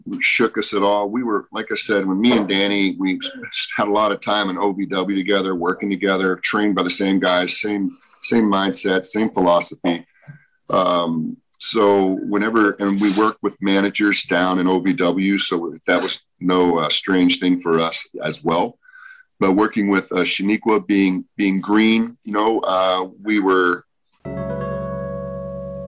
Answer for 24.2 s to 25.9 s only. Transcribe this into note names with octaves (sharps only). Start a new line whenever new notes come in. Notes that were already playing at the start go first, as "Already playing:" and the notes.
C#2 C#3 F#3 E5
C#5
B4
C#5